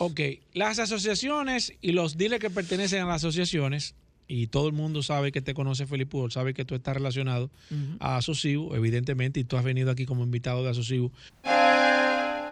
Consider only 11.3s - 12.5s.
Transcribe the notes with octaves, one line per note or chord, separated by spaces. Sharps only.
C4 D4 G#4 F5 G#5